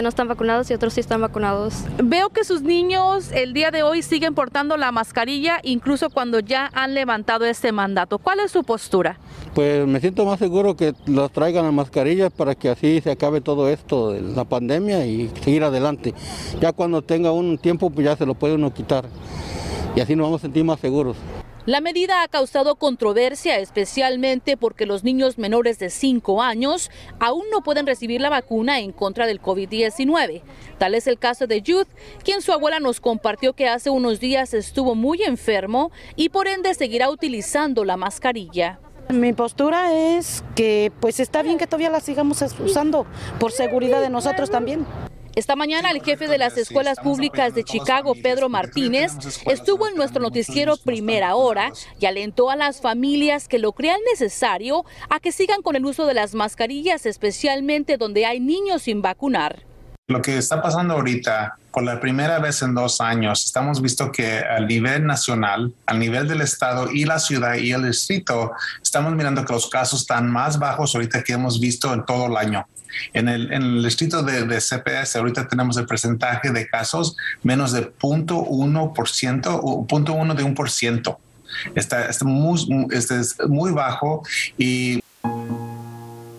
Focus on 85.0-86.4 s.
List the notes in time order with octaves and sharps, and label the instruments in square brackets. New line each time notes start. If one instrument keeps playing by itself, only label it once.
[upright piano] A#2 G#5
A#2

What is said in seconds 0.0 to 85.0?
no están vacunados y otros sí están vacunados. Veo que sus niños el día de hoy siguen portando la mascarilla incluso cuando ya han levantado este mandato. ¿Cuál es su postura? Pues me siento más seguro que los traigan las mascarillas para que así se acabe todo esto de la pandemia y seguir adelante. Ya cuando tenga un tiempo pues ya se lo puede uno quitar y así nos vamos a sentir más seguros. La medida ha causado controversia, especialmente porque los niños menores de 5 años aún no pueden recibir la vacuna en contra del COVID-19. Tal es el caso de Youth, quien su abuela nos compartió que hace unos días estuvo muy enfermo y por ende seguirá utilizando la mascarilla. Mi postura es que pues está bien que todavía la sigamos usando por seguridad de nosotros también. Esta mañana el jefe de las escuelas públicas de Chicago, Pedro Martínez, estuvo en nuestro noticiero Primera Hora y alentó a las familias que lo crean necesario a que sigan con el uso de las mascarillas, especialmente donde hay niños sin vacunar. Lo que está pasando ahorita, por la primera vez en dos años, estamos visto que a nivel nacional, al nivel del estado y la ciudad y el distrito, estamos mirando que los casos están más bajos ahorita que hemos visto en todo el año. En el, en el distrito de, de, CPS ahorita tenemos el porcentaje de casos menos de 0.1% o 0.1 de un por ciento. Está, está muy, este es muy bajo y